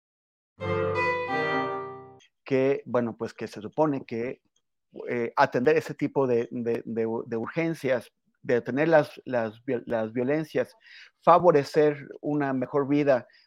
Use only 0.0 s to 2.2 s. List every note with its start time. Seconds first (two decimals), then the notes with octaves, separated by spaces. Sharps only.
0.59 G2 D3 F3 C5
0.95 B4
1.28 C3 D#3 G3 G4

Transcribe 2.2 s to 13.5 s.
que, bueno, pues que se supone que eh, atender ese tipo de, de urgencias, detener las, las violencias, favorecer una mejor vida